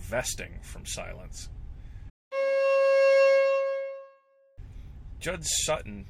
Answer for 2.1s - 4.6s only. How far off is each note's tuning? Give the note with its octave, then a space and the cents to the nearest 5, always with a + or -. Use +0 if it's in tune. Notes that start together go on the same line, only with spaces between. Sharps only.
C#5 -30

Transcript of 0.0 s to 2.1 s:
vesting from silence.